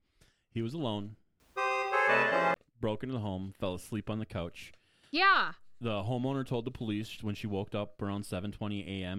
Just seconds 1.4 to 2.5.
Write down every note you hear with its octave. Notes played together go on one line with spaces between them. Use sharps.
G4 C5 D#6
G#4 A4 C5 C#5
C3 A3 B4 D5 D#5 A5
E3 F3 C#4 C5